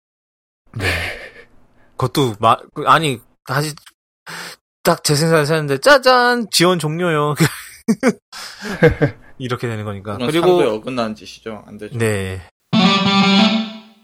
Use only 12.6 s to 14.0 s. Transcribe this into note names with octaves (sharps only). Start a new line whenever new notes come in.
A3
F#3
G3
G3
G3
A3